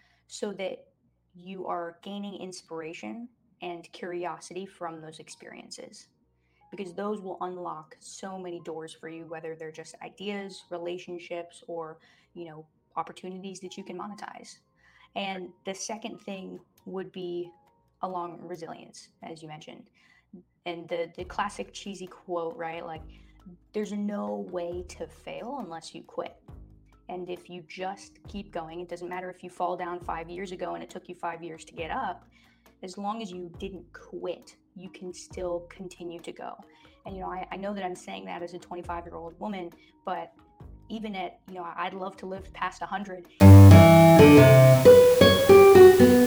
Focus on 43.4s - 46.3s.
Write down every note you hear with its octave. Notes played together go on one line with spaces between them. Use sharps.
G2
E3
D3
C3
B4
C#5
G4
F#4
B3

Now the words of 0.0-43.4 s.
so that you are gaining inspiration and curiosity from those experiences. Because those will unlock so many doors for you whether they're just ideas relationships or you know opportunities that you can monetize. And the second thing would be along resilience as you mentioned. And the the classic cheesy quote right? Like there's no way to fail unless you quit. And if you just keep going, it doesn't matter if you fall down five years ago and it took you five years to get up, as long as you didn't quit, you can still continue to go. And, you know, I, I know that I'm saying that as a 25 year old woman, but even at, you know, I'd love to live past 100.